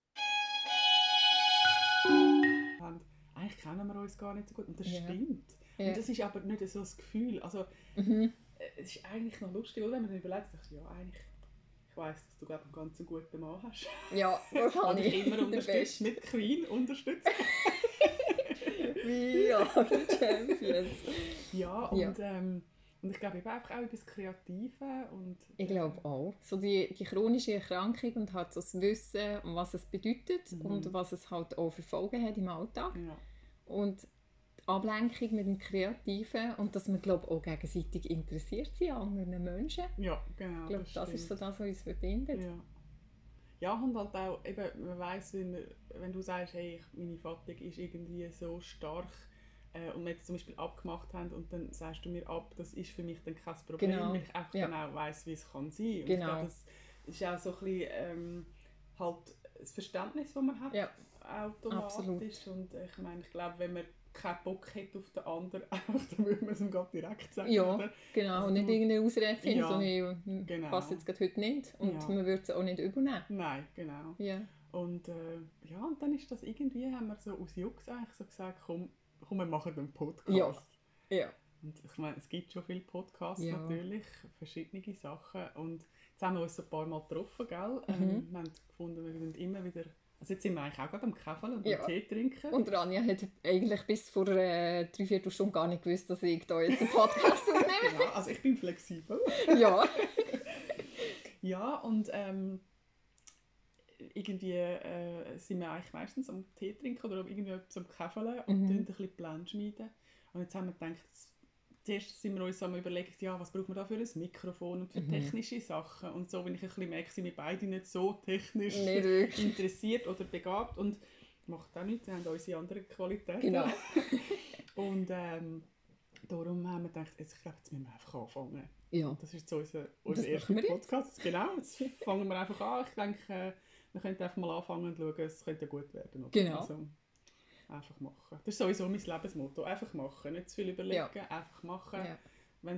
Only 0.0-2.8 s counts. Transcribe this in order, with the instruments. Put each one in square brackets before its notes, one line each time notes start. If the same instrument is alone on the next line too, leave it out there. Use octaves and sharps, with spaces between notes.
[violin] G#5
F#5 G#5
[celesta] F#6
D4 F#4
A#6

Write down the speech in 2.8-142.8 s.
haben, eigentlich kennen wir uns gar nicht so gut. Und das Ja. stimmt. Ja. Und das ist aber nicht so das Gefühl. Also, Mhm. äh, es ist eigentlich noch lustig, oder? wenn man dann überlegt, ja, eigentlich, ich weiss, dass du glaub, einen ganz guten Mann hast. Ja, das habe Und ich. ich immer unterstützt, mit Queen unterstützt. Wie ja, Champions. ja, und, Ja. Ähm, und ich glaube eben einfach auch etwas Kreatives und... Ich glaube auch. So die, die chronische Erkrankung und halt so das Wissen, was es bedeutet Mhm. und was es halt auch für Folgen hat im Alltag. Ja, Und Ablenkung mit dem Kreativen und dass wir glaube auch gegenseitig interessiert sind an anderen Menschen. ja genau. Ich glaube, das, ist so das, was uns verbindet. Ja. Ja, und halt auch, eben, man weiss, wenn, wenn du sagst, hey, ich- meine Fatigue ist irgendwie so stark äh, und wir jetzt zum Beispiel abgemacht haben und dann sagst du mir ab, das ist für mich dann kein Problem, Genau. weil ich einfach Ja. genau weiss, wie es kann sein. Und ich Genau. glaube, das ist auch so ein bisschen ähm, halt das Verständnis, das man hat, Ja. automatisch. Absolut. Und ich meine, ich glaube, wenn man keinen Bock hat auf den anderen, dann würde man es ihm direkt sagen. Ja. Oder? Genau, Also und nicht du- irgendeine Ausrede finden, Ja, sondern genau. passt jetzt gerade heute nicht und Ja. man würde es auch nicht übernehmen. Nein, genau. Ja. Und äh, ja, und dann ist das irgendwie, haben wir so aus Jux eigentlich so gesagt, komm, komm wir machen einen Podcast. Ja. Und ich meine, es gibt schon viele Podcasts Ja. natürlich, verschiedene Sachen. Und jetzt haben wir uns ein paar Mal getroffen, gell? Mhm. Ähm, wir haben gefunden, wir wollen immer wieder, also jetzt sind wir eigentlich auch gerade am Kaffee und Ja. am Tee trinken. Und Rania hat eigentlich bis vor äh, drei, vier Stunden gar nicht gewusst, dass ich da jetzt einen Podcast aufnehme. genau, also ich bin flexibel. ja. Ja, und ähm, irgendwie äh, sind wir eigentlich meistens am Tee trinken oder irgendwie etwas am Käfeln und Mhm. ein bisschen Pläne schmieden. Und jetzt haben wir gedacht, zuerst sind wir uns am überlegt, ja, was braucht man da für ein Mikrofon und für Mhm. technische Sachen. Und so, wenn ich ein bisschen merke, sind wir beide nicht so technisch Nicht interessiert oder begabt und macht auch nichts, wir haben unsere anderen Qualitäten. Genau. Und ähm, darum haben wir gedacht, jetzt, ich glaube, jetzt müssen wir einfach anfangen. Ja. Das ist so unser, unser erster. Podcast. Genau, jetzt fangen wir einfach an. Ich denke, wir könnten einfach mal anfangen und schauen, es könnte gut werden. Oder? Genau. Also, einfach machen. Das ist sowieso mein Lebensmotto. Einfach machen. Nicht zu viel überlegen, einfach machen. ja. Wenn